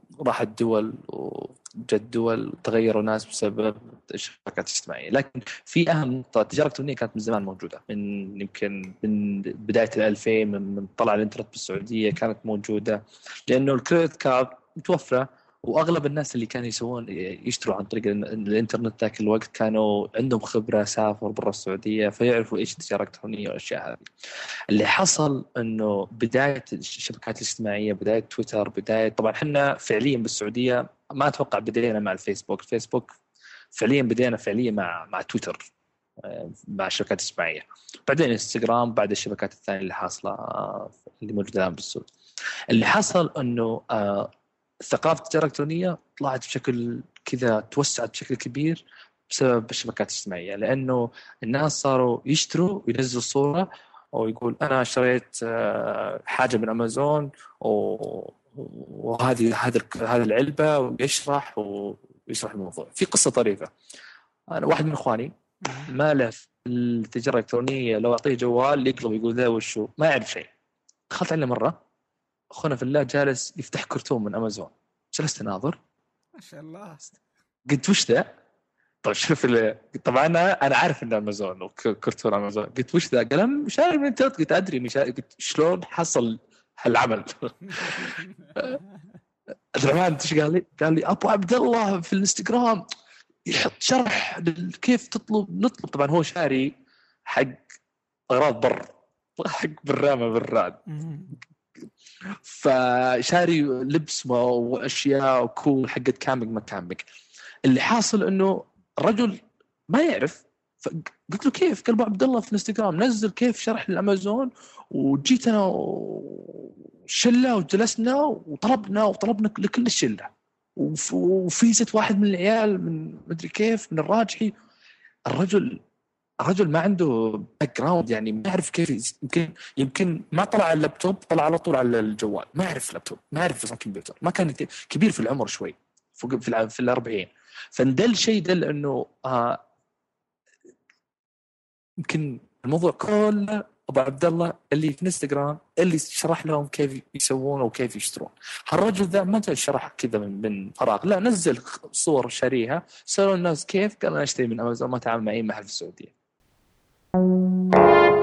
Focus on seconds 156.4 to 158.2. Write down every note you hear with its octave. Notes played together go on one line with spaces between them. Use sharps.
F#3
D2 G2 F4 G#4